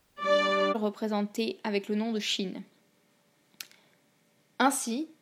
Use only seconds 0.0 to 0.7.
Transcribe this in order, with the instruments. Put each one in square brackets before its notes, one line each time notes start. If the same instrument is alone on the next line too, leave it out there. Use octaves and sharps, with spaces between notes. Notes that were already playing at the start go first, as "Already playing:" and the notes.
[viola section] G3 D4 D5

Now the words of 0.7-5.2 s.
représenté avec le nom de Chine. Ainsi,